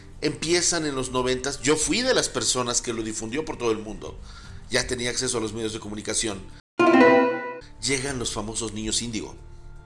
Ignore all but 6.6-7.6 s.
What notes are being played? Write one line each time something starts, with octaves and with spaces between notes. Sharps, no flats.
F4
E4
C4
B4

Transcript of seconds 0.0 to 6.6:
empiezan en los noventas, yo fui de las personas que lo difundió por todo el mundo, ya tenía acceso a los medios de comunicación,